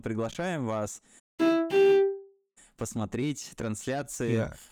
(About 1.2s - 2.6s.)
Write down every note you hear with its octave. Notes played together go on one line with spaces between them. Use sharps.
E4
G4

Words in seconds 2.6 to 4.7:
посмотреть трансляции yeah.